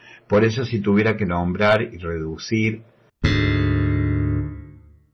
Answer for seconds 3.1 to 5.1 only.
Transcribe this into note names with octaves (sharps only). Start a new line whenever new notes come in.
D2 G#2